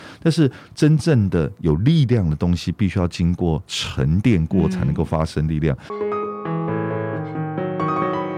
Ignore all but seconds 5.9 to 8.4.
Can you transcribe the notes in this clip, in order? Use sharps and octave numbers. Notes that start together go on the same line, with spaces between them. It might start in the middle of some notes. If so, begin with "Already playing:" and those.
Already playing: G#3 C#6
G#3
D#6
G#3
E3
A2
A2
D#3
D#3
F#3
D#3 C#6
D#6
C#6
F#3
B5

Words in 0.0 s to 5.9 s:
但是真正的有力量的东西，必须要经过沉淀过，才能够发生力量。